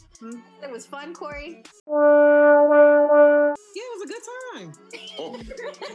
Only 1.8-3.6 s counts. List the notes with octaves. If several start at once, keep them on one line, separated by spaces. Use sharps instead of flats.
D4
D4
D4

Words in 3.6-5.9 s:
Yeah, it was a good time. Oh,